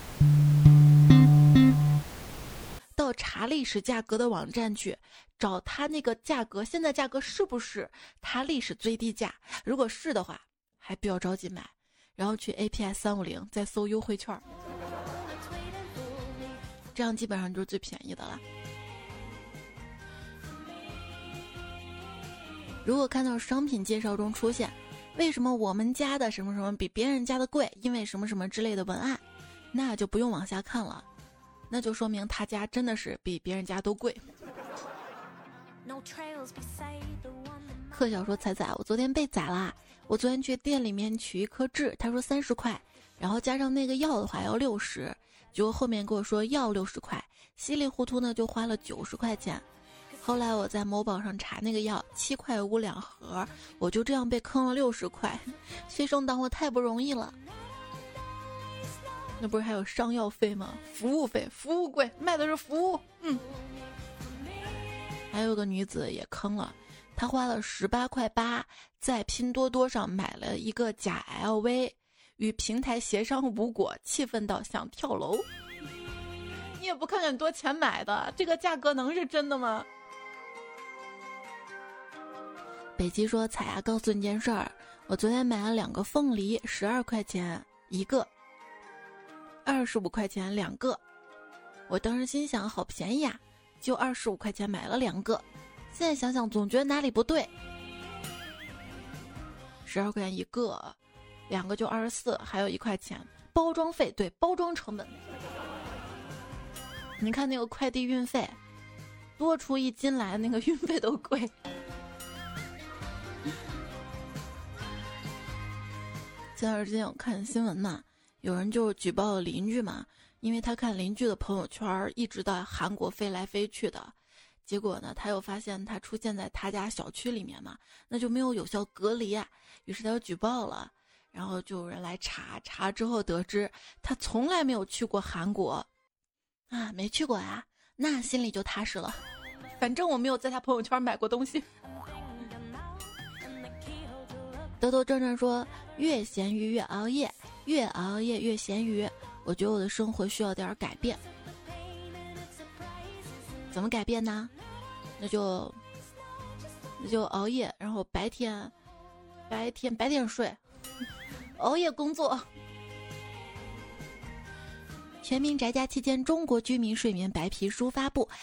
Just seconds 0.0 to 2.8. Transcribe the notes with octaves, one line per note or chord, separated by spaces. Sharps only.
D3
D3
D3 C4
D3 C4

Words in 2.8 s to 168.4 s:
到查历史价格的网站去找它那个价格，现在价格是不是它历史最低价？如果是的话，还不要着急买，然后去 A P S 三五零再搜优惠券，这样基本上就是最便宜的了。如果看到商品介绍中出现“为什么我们家的什么什么比别人家的贵？因为什么什么之类的文案”，那就不用往下看了。那就说明他家真的是比别人家都贵。特小说彩彩，我昨天被宰啦！我昨天去店里面取一颗痣，他说三十块，然后加上那个药的话要六十，结果后面跟我说要六十块，稀里糊涂呢就花了九十块钱。后来我在某宝上查那个药七块五两盒，我就这样被坑了六十块，学生党我太不容易了。那不是还有伤药费吗？服务费，服务贵，卖的是服务。嗯，还有个女子也坑了，她花了十八块八 在拼多多上买了一个假 LV，与平台协商无果，气愤到想跳楼。你也不看看多钱买的，这个价格能是真的吗？北极说：“彩啊，告诉你件事儿，我昨天买了两个凤梨，十二块钱一个。”二十五块钱两个，我当时心想好便宜啊，就二十五块钱买了两个。现在想想总觉得哪里不对。十二块钱一个，两个就二十四，还有一块钱包装费，对，包装成本。你看那个快递运费，多出一斤来，那个运费都贵。前段时间我看新闻嘛。有人就举报了邻居嘛，因为他看邻居的朋友圈一直在韩国飞来飞去的，结果呢，他又发现他出现在他家小区里面嘛，那就没有有效隔离啊，于是他就举报了，然后就有人来查，查之后得知他从来没有去过韩国，啊，没去过呀，那心里就踏实了，反正我没有在他朋友圈买过东西。兜兜转转说，越咸鱼越熬夜。越熬夜越咸鱼，我觉得我的生活需要点改变。怎么改变呢？那就那就熬夜，然后白天白天白天睡，熬夜工作。全民宅家期间，中国居民睡眠白皮书发布。